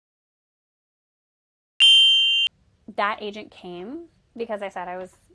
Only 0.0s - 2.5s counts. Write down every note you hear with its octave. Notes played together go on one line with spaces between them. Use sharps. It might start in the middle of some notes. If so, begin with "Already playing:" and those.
F7 G7